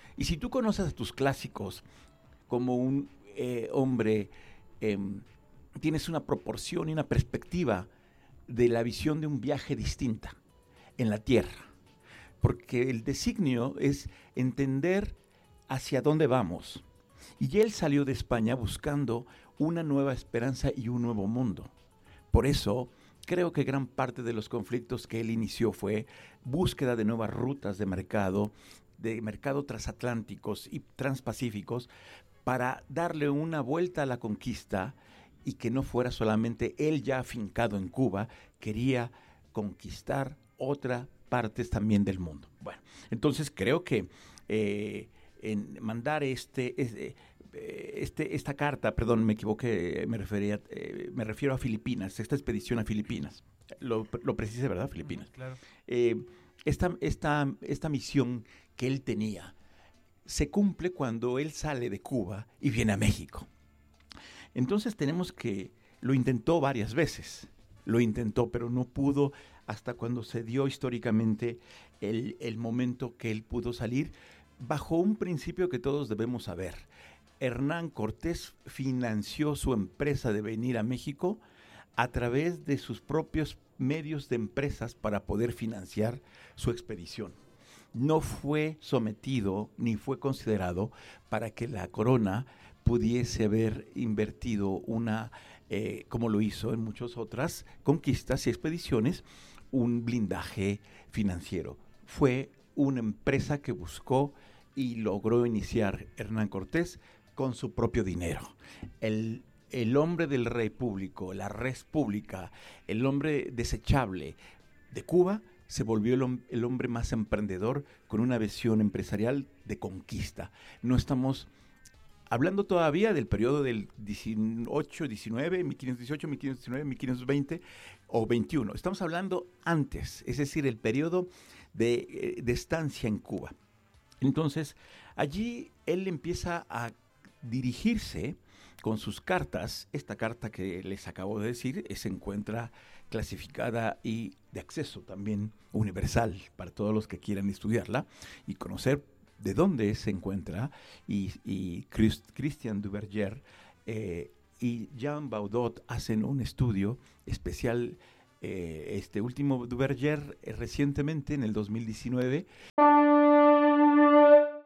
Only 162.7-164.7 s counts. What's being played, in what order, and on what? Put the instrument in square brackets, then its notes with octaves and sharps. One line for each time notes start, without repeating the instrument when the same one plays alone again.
[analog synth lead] D4